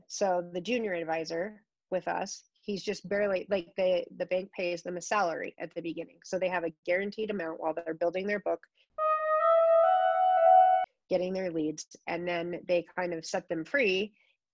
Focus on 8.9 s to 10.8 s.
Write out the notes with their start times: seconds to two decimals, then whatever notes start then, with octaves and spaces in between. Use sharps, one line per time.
8.98 D#5
9.19 D#5
9.40 E5
9.61 E5
9.83 F#5
10.14 F#5
10.37 E5
10.46 F#5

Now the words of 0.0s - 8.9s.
So the junior advisor with us he's just barely like the the bank pays them a salary at the beginning. So they have a guaranteed amount while they're building their book